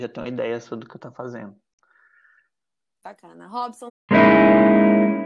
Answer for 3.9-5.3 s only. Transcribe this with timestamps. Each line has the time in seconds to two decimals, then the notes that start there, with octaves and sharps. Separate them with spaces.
4.11 G#3 A#3 C#4 D#4 E4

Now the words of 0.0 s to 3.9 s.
já tenho uma ideia sobre o que eu estou fazendo. Bacana. Robson,